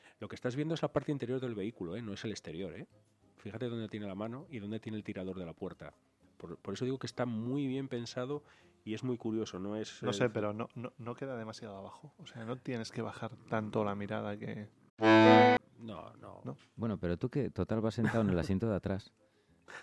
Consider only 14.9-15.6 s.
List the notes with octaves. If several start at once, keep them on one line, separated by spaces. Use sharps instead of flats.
A2
B3